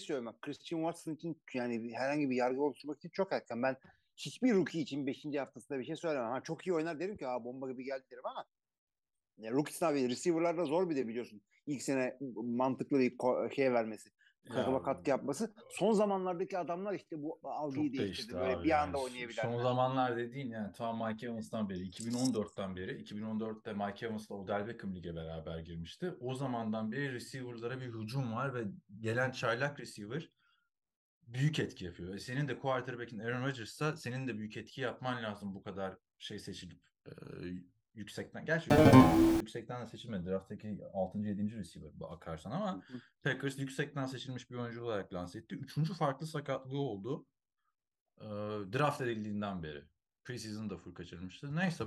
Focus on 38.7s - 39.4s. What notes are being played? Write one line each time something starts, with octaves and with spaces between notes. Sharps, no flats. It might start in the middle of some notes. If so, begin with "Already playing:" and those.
D3
D#3
C#3
C3
E2